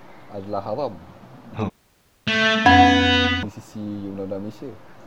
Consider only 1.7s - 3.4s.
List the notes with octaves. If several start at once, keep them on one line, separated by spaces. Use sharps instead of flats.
A3
F2 B3 C#4 G#6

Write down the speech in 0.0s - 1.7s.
adalah haram Oh.